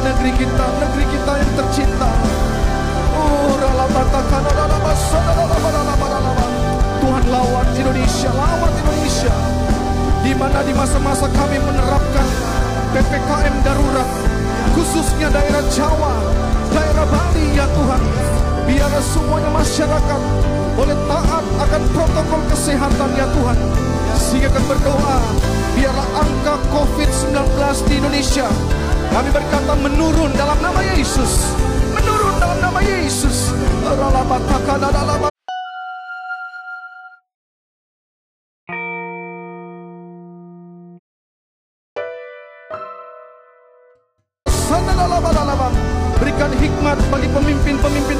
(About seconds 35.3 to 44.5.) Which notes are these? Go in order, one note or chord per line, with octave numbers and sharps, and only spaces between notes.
F#5
F6
F3 A#4
B4 D5 E5
D#5 C6 E6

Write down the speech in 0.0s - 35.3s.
negeri kita, negeri kita yang tercinta. Oh, Tuhan lawan Indonesia, lawan Indonesia. Di mana di masa-masa kami menerapkan PPKM darurat, khususnya daerah Jawa, daerah Bali ya Tuhan. Biar semuanya masyarakat boleh taat akan protokol kesehatan ya Tuhan. Sehingga kami berdoa, biarlah angka COVID-19 di Indonesia kami berkata menurun dalam nama Yesus. Menurun dalam nama Yesus.